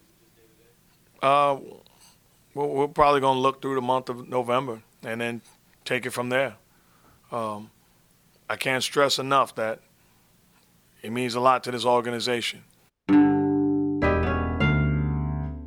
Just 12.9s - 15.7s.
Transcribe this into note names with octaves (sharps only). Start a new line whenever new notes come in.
G2 D3
E1 E4 G4 D5 D#5 B6
B3 C#4
D2 F5